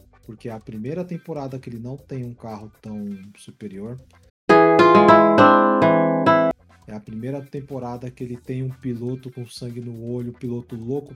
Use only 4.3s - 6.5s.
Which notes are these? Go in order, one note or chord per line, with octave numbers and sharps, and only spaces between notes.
E3 G#4
F4
G#3
E4
C4 D4
E3
E3 E4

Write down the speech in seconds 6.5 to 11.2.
É a primeira temporada que ele tem um piloto com sangue no olho, piloto louco